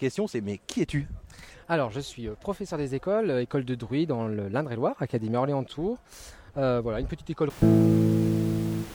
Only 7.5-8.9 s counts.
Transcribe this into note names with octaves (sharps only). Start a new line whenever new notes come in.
A2 E3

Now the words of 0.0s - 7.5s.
question c'est mais qui es-tu? Alors, je suis euh, professeur des écoles, euh, école de Druy dans l'Indre-et-Loire, Académie Orléans-Tours. Euh, voilà, une petite école